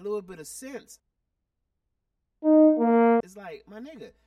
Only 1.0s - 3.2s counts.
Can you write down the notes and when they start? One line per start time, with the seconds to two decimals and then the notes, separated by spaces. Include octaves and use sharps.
2.44 D#4
2.78 A#3